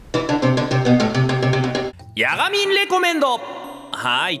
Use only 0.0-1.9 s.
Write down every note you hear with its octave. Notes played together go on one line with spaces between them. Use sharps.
E3 E4
D3 D4
C3 C4
D3 D4
C3 C4
B2 B3
A2 A3
C3
C3
C3
C3
B2
C3